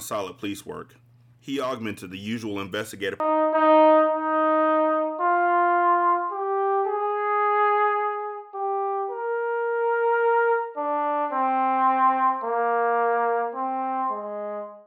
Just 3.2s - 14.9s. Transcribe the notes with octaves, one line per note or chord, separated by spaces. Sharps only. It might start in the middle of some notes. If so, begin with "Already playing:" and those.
Already playing: D#4
D#4
D#4
F4
G4
G#4
G4
A#4
D4
C4
A#3
C4
G#3